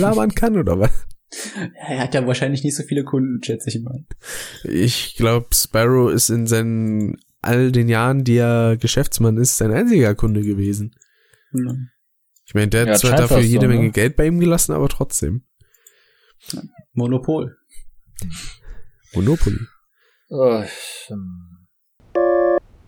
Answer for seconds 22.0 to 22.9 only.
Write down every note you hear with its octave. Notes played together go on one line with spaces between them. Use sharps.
F4 C#5 D5